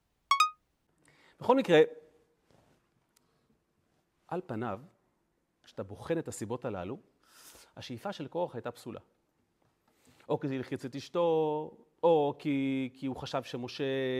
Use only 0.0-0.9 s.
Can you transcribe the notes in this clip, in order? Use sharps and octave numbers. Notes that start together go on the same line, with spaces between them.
C#6
D#6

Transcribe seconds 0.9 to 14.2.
בכל מקרה, על פניו, כשאתה בוחן את הסיבות הללו, השאיפה של קורח הייתה פסולה. או כי זה הלחיץ את אשתו, או כי, כי הוא חשב שמשה